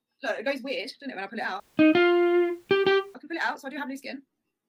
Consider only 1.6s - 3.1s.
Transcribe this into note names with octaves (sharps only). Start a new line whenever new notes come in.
D#4
F4
G4
G4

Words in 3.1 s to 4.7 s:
I can pull it out, so I do have loose skin.